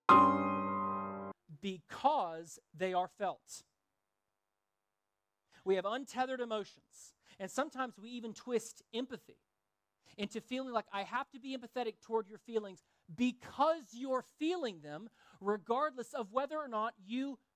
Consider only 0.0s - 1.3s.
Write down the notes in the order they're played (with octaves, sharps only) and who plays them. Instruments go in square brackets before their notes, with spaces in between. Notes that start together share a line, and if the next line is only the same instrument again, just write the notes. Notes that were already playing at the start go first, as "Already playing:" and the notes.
[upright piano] G2 G3 C#4 C6 D#6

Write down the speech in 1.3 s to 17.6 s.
because they are felt. We have untethered emotions, and sometimes we even twist empathy into feeling like I have to be empathetic toward your feelings because you're feeling them, regardless of whether or not you